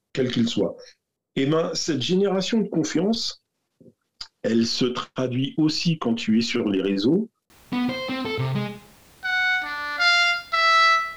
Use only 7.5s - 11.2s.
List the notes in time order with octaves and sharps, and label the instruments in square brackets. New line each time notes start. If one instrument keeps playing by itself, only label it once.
[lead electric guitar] B3
C5
C4
A4
C3
G#3
[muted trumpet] F#5
D4
F5
E5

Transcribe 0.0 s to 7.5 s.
quel qu'il soit. Et ben, cette génération de confiance, elle se traduit aussi quand tu es sur les réseaux